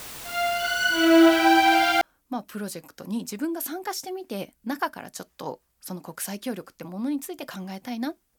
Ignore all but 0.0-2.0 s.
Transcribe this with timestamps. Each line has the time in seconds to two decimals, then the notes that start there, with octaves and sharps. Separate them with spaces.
0.22 F5
0.51 F#6
0.88 E4
1.18 G5
1.59 F5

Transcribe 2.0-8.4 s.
まあ、プロジェクトに自分が参加してみて中からちょっとその国際協力ってものについて考えたいなっ